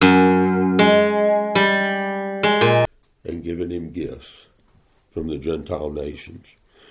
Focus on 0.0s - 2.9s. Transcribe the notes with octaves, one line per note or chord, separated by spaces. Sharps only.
F#2
G#3
G3
G#3
A#2